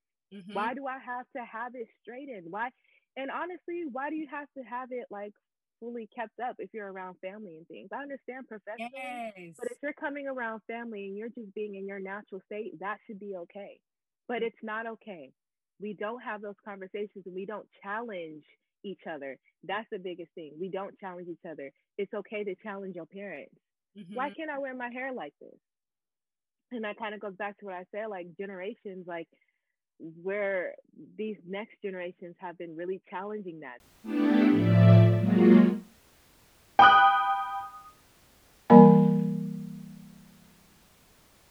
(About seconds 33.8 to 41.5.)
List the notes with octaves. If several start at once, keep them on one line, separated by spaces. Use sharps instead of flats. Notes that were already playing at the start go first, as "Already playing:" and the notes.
A3 B3 D4 E4 G4 A4
A2 F3 D5 E5
F#3 G#3 A#3 F4 F#4
G5 B5 D#6 F#6
E3 G3 A#3 A#4 G#5 B5